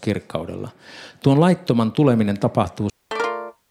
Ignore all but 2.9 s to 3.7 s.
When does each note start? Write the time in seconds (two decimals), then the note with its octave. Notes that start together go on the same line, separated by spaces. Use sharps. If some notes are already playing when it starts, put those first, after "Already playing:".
3.11 A3
3.15 D5
3.20 A#4
3.24 F4